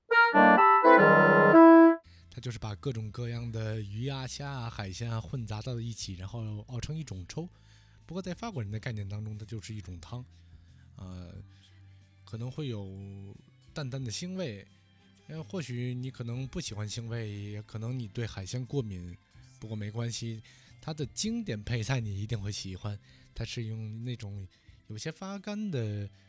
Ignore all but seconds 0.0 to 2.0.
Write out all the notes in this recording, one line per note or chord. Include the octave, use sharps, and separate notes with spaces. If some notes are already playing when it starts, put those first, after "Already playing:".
A#4
A2 D#3 G3 A#3 D4
G4 A5 B5 E6
A3 C4 E4 A4 B4
C#2 G#2 D#3 F#3 G3 F4
E4